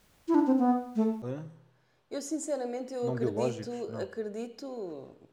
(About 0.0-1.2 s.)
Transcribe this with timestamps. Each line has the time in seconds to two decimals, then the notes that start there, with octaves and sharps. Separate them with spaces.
0.28 E4
0.35 D4
0.47 C4
0.59 B3
0.96 A3